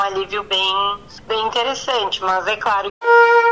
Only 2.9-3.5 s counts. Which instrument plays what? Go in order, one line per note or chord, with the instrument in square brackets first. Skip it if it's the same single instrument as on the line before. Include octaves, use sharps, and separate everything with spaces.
[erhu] A#4